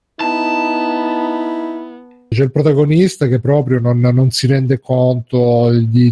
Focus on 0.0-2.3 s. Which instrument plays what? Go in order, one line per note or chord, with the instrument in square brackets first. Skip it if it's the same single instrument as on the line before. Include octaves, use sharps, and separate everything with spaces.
[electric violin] B3 [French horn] D#4 [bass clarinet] E4 [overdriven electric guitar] A5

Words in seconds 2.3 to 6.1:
C'è il protagonista che proprio non, non si rende conto di,